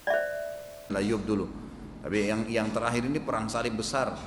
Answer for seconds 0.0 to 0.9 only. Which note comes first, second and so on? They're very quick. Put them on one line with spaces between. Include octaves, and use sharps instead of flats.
D5 E5 C5